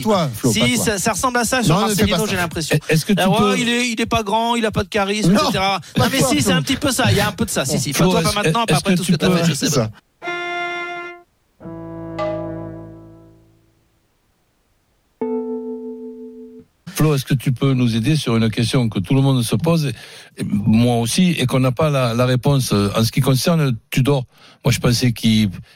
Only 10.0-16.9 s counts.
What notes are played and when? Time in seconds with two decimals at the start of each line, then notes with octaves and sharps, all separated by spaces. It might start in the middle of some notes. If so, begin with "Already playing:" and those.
10.23 F4 F5
11.61 A1 E3
12.19 D#5 G#5 D6
15.21 B3 A4